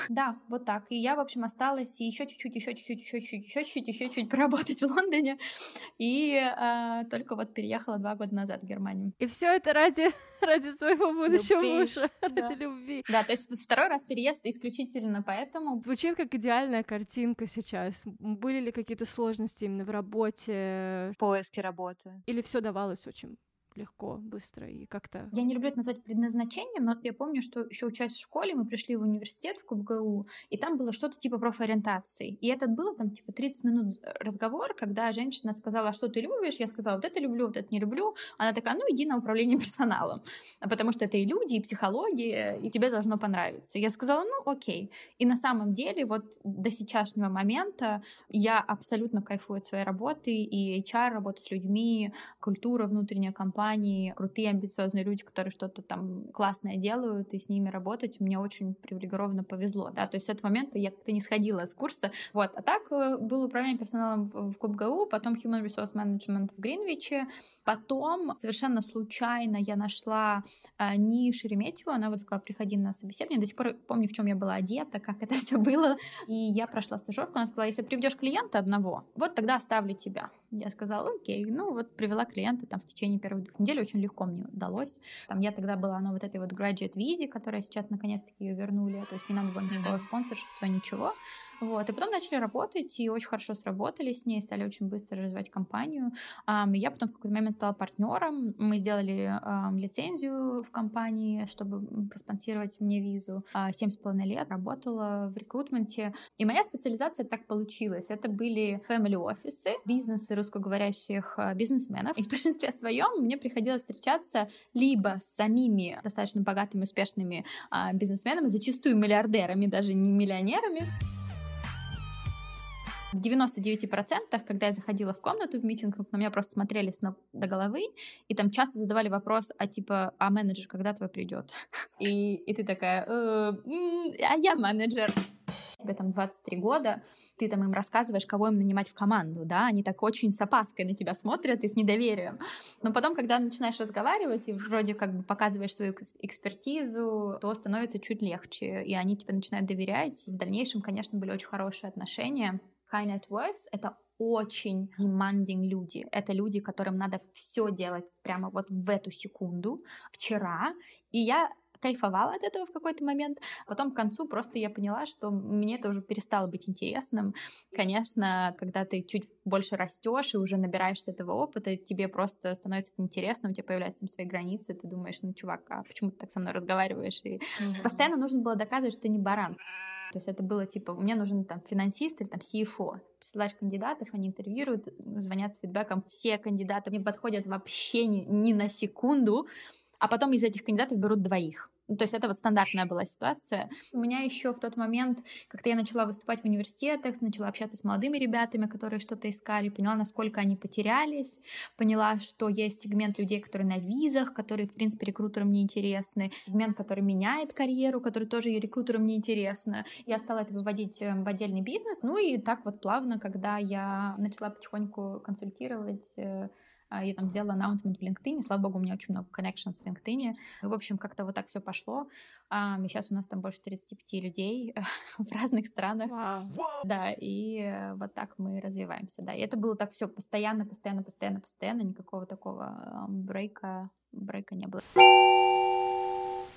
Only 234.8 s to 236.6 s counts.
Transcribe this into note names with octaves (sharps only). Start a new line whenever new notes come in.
F#4 B4 G5 A5 D7 F7